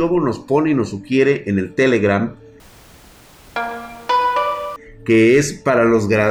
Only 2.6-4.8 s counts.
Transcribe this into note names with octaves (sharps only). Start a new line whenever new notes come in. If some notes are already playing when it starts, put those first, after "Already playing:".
A#3
B4
D5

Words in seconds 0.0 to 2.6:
luego nos pone y nos sugiere en el Telegram,